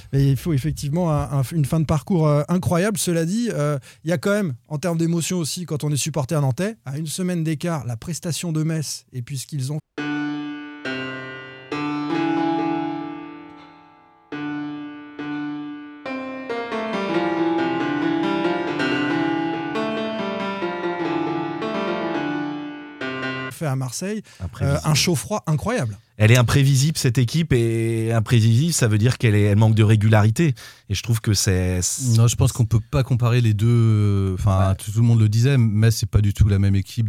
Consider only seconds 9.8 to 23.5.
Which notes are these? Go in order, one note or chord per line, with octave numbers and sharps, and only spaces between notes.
D3
C3
D3
E3
D3
E3
D3
D3
D3
C4
A#3
A3
G3
E3
F3
E3
C3
D3
E3
G3
F3
D3
C3
D3
E3
D3
A3
A3
G3
G3
F3
F3
E3
D3
D3
A3
G3
F3
E3
D3
C3
C3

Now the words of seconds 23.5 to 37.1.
fait à Marseille, euh, un chaud-froid incroyable. Elle est imprévisible cette équipe et imprévisible ça veut dire qu'elle est- elle manque de régularité et je trouve que c'est Non, je pense qu'on peut pas comparer les deux. Enfin, Ouais. tout, tout le monde le disait, mais c'est pas du tout la même équipe.